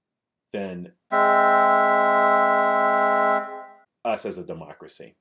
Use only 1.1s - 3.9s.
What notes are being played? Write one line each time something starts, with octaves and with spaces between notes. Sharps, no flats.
G#3 C4 E5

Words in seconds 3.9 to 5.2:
us as a democracy.